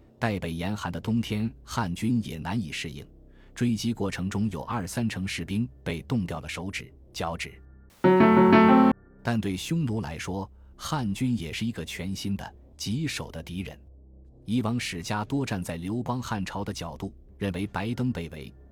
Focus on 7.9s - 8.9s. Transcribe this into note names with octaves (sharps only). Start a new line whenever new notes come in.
F#3
A3
F#3
A3
C4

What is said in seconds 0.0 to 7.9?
代北严寒的冬天，汉军也难以适应。追击过程中有二三成士兵被冻掉了手指、脚趾。